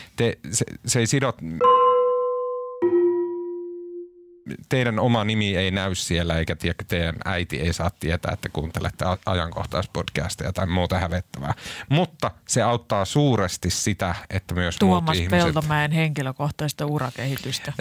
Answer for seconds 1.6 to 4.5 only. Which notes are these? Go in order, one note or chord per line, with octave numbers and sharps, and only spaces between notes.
B4 C6
F4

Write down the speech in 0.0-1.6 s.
Te, se, se ei sidot,